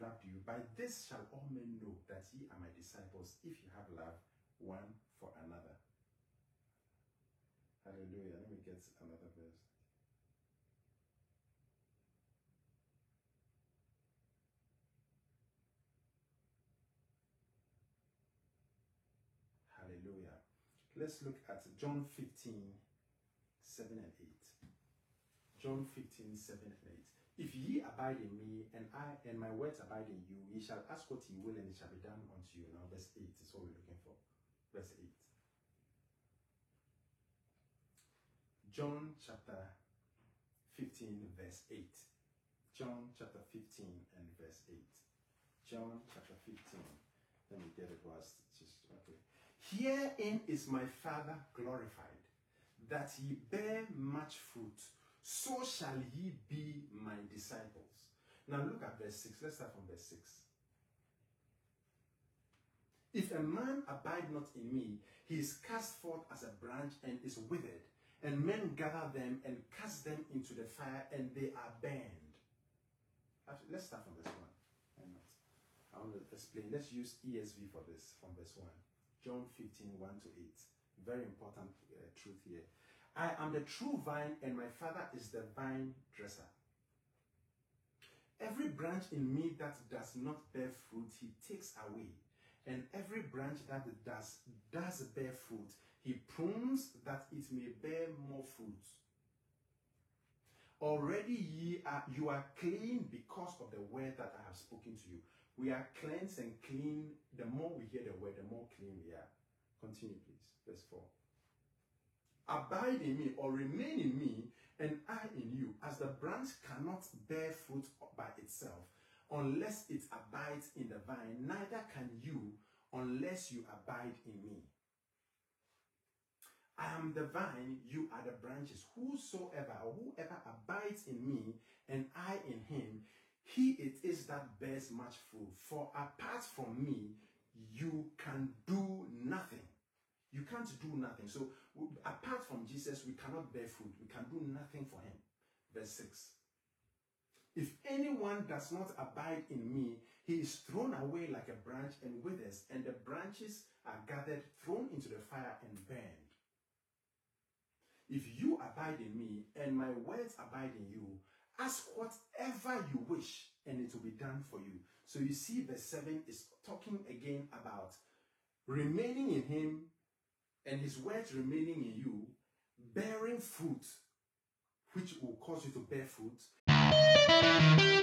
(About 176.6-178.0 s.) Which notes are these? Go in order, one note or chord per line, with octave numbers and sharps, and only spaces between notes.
D2
D#5
D5
E4
E3
D#3
G4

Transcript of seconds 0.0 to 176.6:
loved you. By this shall all men know that ye are my disciples, if you have love one for another. Hallelujah. Let me get another verse. Hallelujah. Let's look at John 15, 7 and 8. John 15, 7 and 8. If ye abide in me, and I and my words abide in you, ye shall ask what ye will, and it shall be done unto you. Now, verse 8 is what we're looking for. Verse 8. John chapter 15, verse 8. John chapter 15 and verse 8. John chapter 15. Let me get it was just okay. Herein is my Father glorified that ye bear much fruit, so shall ye be my disciples. Now look at verse 6. Let's start from verse 6. If a man abide not in me, he is cast forth as a branch and is withered, and men gather them and cast them into the fire, and they are burned. Actually, let's start from verse 1. I want to explain. Let's use ESV for this from verse 1. John 15, 1 to 8. Very important uh, truth here. I am the true vine, and my father is the vine dresser. Every branch in me that does not bear fruit, he takes away. And every branch that does, does bear fruit, he prunes that it may bear more fruit. Already ye are, you are clean because of the word that I have spoken to you. We are cleansed and clean. The more we hear the word, the more clean we are. Continue, please. Verse 4. Abide in me or remain in me, and I in you, as the branch cannot bear fruit by itself unless it abides in the vine, neither can you unless you abide in me. I am the vine, you are the branches. Whosoever whoever abides in me and I in him, he it is that bears much fruit. For apart from me, you can do nothing. You can't do nothing. So, apart from Jesus, we cannot bear fruit. We can do nothing for him. Verse 6. If anyone does not abide in me, he is thrown away like a branch and withers, and the branches are gathered, thrown into the fire, and burned. If you abide in me, and my words abide in you, ask whatever you wish, and it will be done for you. So you see, verse 7 is talking again about remaining in him and his words remaining in you, bearing fruit, which will cause you to bear fruit.